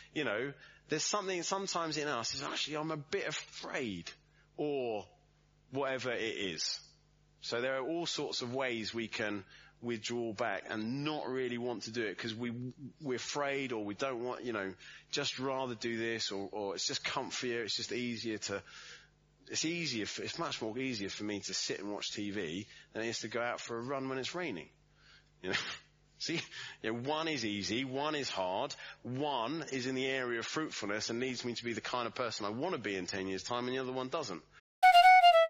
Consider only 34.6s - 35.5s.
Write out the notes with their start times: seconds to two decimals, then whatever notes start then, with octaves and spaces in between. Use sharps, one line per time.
34.83 F#5
34.93 F5
35.03 F#5
35.22 F5
35.33 E5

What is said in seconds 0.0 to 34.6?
you know, there's something sometimes in us is actually I'm a bit afraid or whatever it is. So there are all sorts of ways we can withdraw back and not really want to do it because we, we're afraid or we don't want, you know, just rather do this or, or it's just comfier, it's just easier to, it's easier, for, it's much more easier for me to sit and watch TV than it is to go out for a run when it's raining. You know? See, you know, one is easy, one is hard, one is in the area of fruitfulness and needs me to be the kind of person I want to be in 10 years time and the other one doesn't.